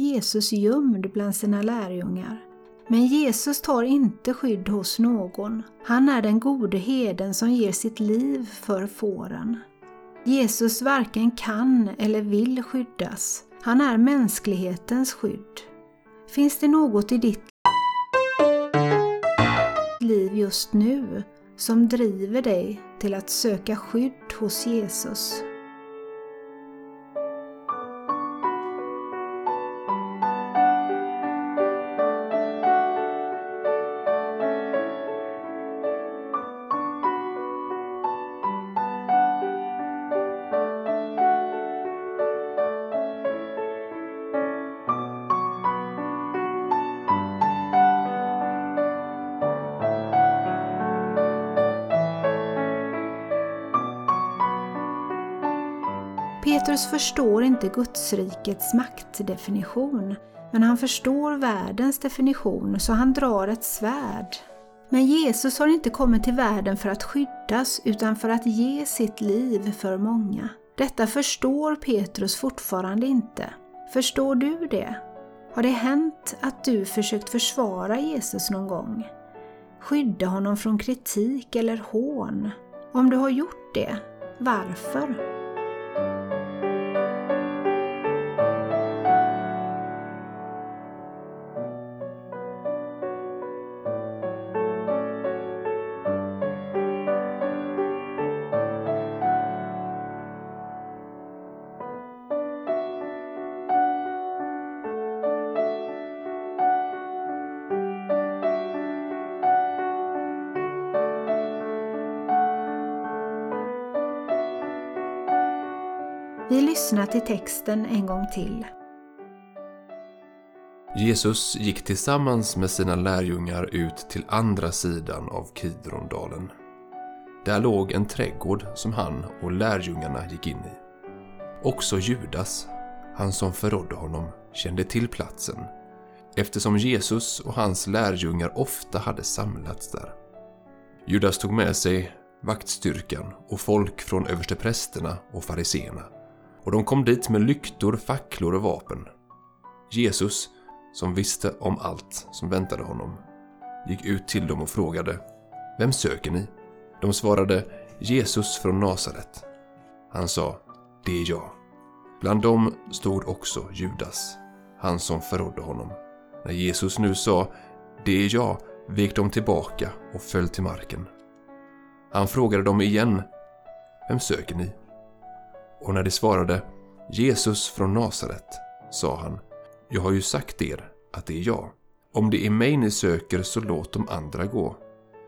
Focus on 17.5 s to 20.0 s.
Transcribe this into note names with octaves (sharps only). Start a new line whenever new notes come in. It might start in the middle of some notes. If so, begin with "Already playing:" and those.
B5
C5
D4
D3
G#4
E5
A#1
E5
D#5